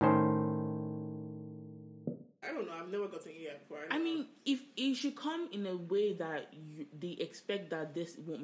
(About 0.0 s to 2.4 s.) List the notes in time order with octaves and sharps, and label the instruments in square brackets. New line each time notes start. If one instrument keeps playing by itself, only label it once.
[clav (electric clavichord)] A2 D#3 C#4 C5